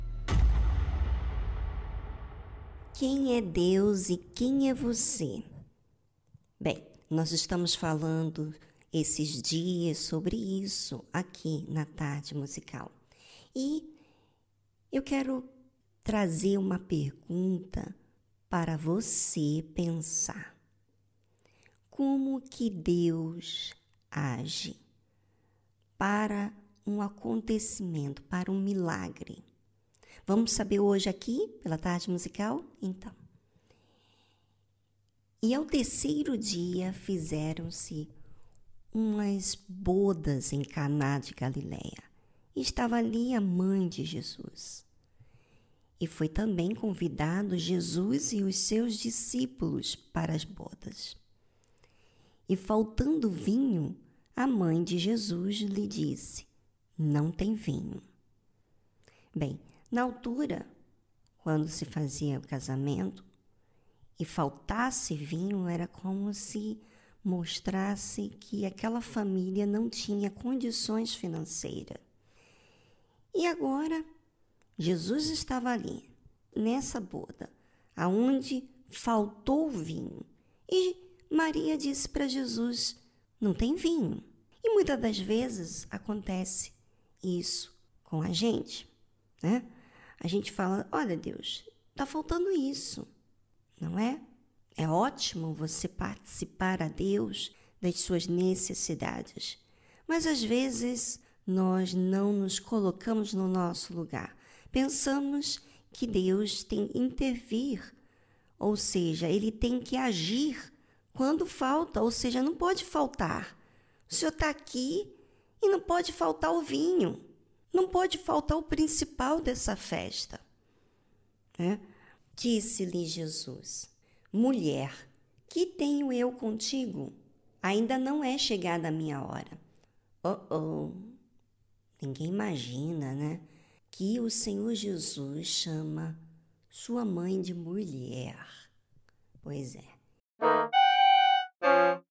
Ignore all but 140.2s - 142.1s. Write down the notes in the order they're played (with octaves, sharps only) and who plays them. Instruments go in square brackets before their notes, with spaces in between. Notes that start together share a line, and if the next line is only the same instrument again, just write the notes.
[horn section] D#3 A3 A#3 D#4 B4
F#5 G5
F3 C#4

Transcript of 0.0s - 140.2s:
Quem é Deus e quem é você? Bem, nós estamos falando esses dias sobre isso aqui na tarde musical. E eu quero trazer uma pergunta para você pensar. Como que Deus age para um acontecimento, para um milagre? Vamos saber hoje aqui, pela tarde musical? Então. E ao terceiro dia fizeram-se umas bodas em Caná de Galiléia. Estava ali a mãe de Jesus. E foi também convidado Jesus e os seus discípulos para as bodas. E faltando vinho, a mãe de Jesus lhe disse: Não tem vinho. Bem, na altura, quando se fazia o casamento, e faltasse vinho, era como se mostrasse que aquela família não tinha condições financeiras. E agora, Jesus estava ali, nessa boda, aonde faltou vinho. E Maria disse para Jesus: Não tem vinho. E muitas das vezes acontece isso com a gente, né? A gente fala: Olha, Deus, está faltando isso não é? É ótimo você participar a Deus das suas necessidades, mas às vezes nós não nos colocamos no nosso lugar. Pensamos que Deus tem que intervir, ou seja, ele tem que agir quando falta, ou seja, não pode faltar. O Senhor está aqui e não pode faltar o vinho, não pode faltar o principal dessa festa. Né? Disse-lhe Jesus: Mulher, que tenho eu contigo? Ainda não é chegada a minha hora. Oh, oh. Ninguém imagina, né? Que o Senhor Jesus chama sua mãe de mulher. Pois é,